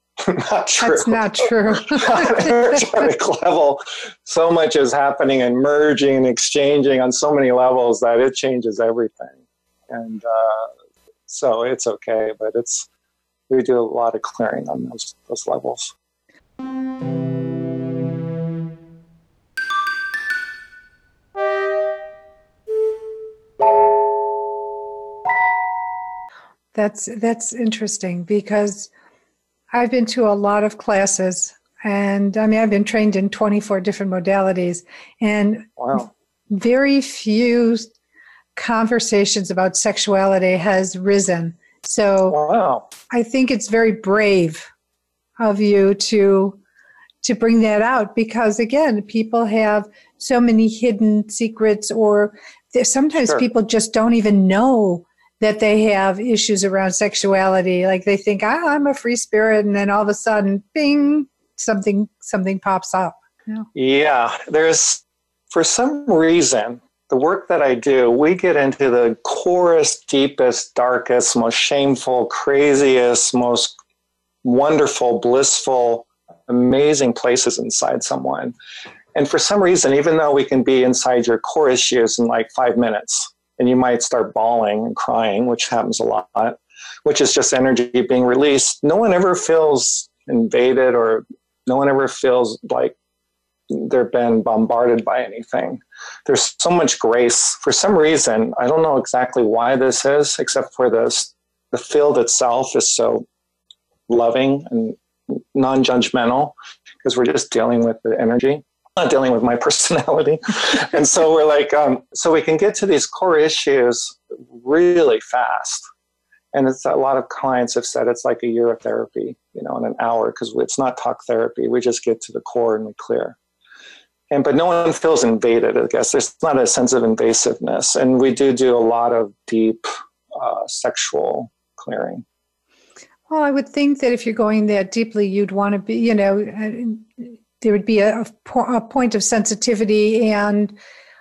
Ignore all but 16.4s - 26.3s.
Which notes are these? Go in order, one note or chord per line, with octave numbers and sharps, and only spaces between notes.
C4
C3 E3
G6
D6
G6
A6
F#6
G4 D#5
A4
G#4 C#5 E5 A5
F#5 A#5 B5 B6